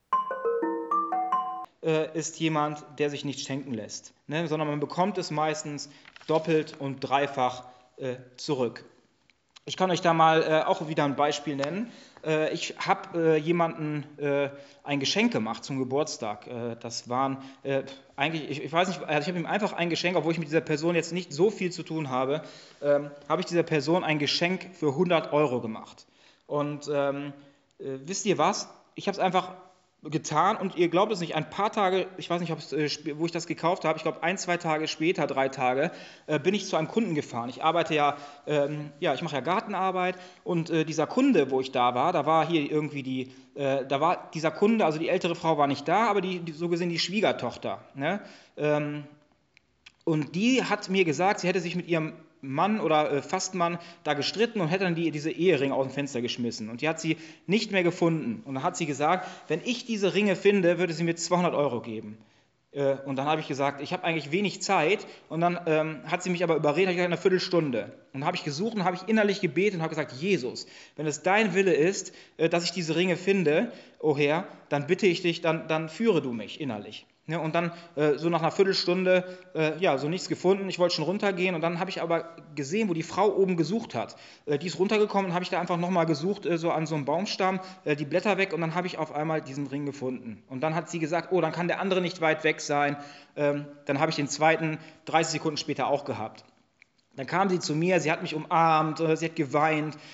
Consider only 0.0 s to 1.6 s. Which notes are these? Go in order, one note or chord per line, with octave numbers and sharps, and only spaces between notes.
C6
C5
A#4
E4
D6
F#5
C6